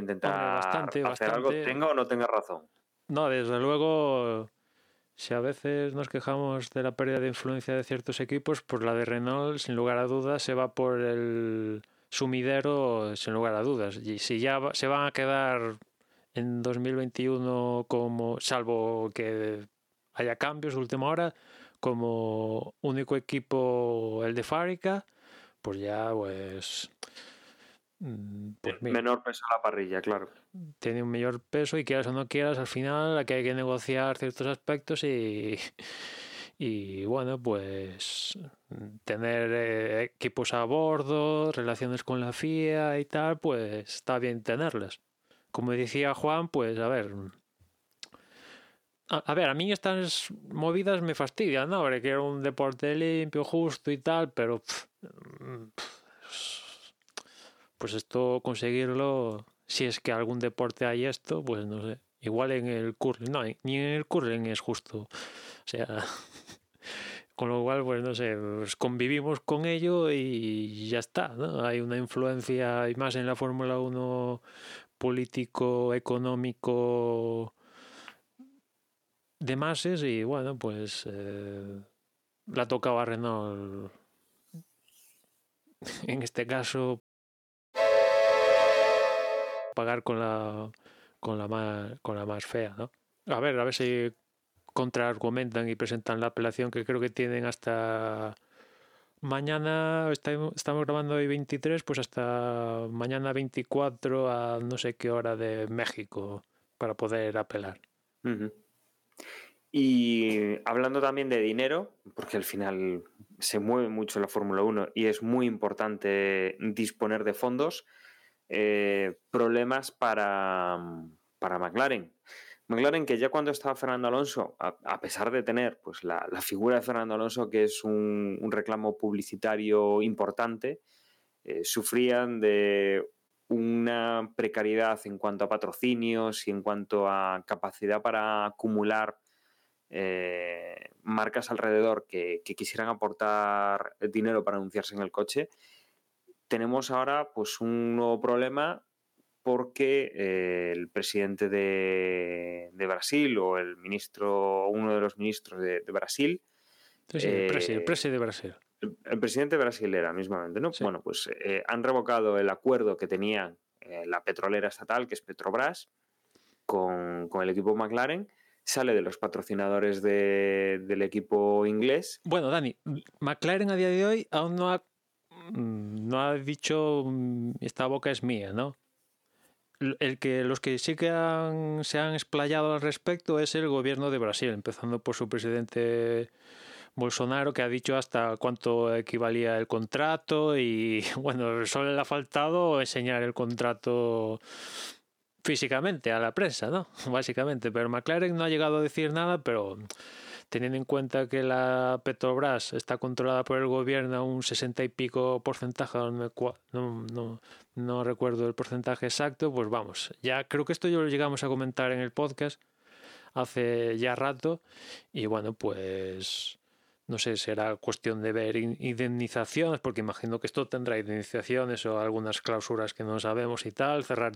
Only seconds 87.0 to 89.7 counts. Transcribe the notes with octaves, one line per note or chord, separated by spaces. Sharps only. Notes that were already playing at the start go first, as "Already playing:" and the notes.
A4 C5 C#5 D#5 E5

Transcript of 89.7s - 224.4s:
pagar con la con la más con la más fea, ¿no? A ver, a ver si contraargumentan y presentan la apelación que creo que tienen hasta mañana, estamos grabando hoy 23, pues hasta mañana 24 a no sé qué hora de México para poder apelar. Y hablando también de dinero, porque al final se mueve mucho la Fórmula 1 y es muy importante disponer de fondos, eh, problemas para, para McLaren. McLaren, que ya cuando estaba Fernando Alonso, a, pesar de tener pues, la, figura de Fernando Alonso, que es un, reclamo publicitario importante, eh, sufrían de una precariedad en cuanto a patrocinios y en cuanto a capacidad para acumular eh, marcas alrededor que quisieran aportar dinero para anunciarse en el coche. Tenemos ahora pues un nuevo problema porque eh, el presidente de, de Brasil o el ministro, uno de los ministros de, de Brasil, Sí, sí, Eh, el presi, el presi de Brasil. el, el presidente brasilera mismamente, ¿no? Sí. Bueno, pues eh, han revocado el acuerdo que tenía eh, la petrolera estatal, que es Petrobras, con, con el equipo McLaren. Sale de los patrocinadores de- del equipo inglés. Bueno, Dani, McLaren a día de hoy aún no ha, no ha dicho mm, esta boca es mía, ¿no? El que los que sí que se han explayado al respecto es el gobierno de Brasil, empezando por su presidente Bolsonaro, que ha dicho hasta cuánto equivalía el contrato y bueno, solo le ha faltado enseñar el contrato físicamente a la prensa, ¿no? Básicamente, pero McLaren no ha llegado a decir nada, pero teniendo en cuenta que la Petrobras está controlada por el gobierno a un 60 y pico porcentaje, no, no, no- recuerdo el porcentaje exacto, pues vamos, ya creo que esto ya lo llegamos a comentar en el podcast hace ya rato y bueno, pues no sé, será cuestión de ver in- indemnizaciones, porque imagino que esto tendrá indemnizaciones o algunas cláusulas que no sabemos y tal, cerrar